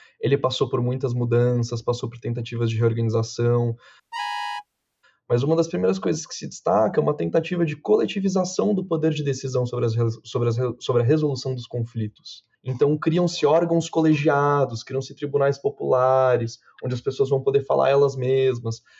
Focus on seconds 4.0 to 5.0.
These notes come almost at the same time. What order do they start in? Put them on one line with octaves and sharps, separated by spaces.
A#5 B5 G#5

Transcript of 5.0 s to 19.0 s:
mas uma das primeiras coisas que se destaca é uma tentativa de coletivização do poder de decisão sobre, as, sobre, as, sobre a resolução dos conflitos. Então, criam-se órgãos colegiados, criam-se tribunais populares, onde as pessoas vão poder falar elas mesmas.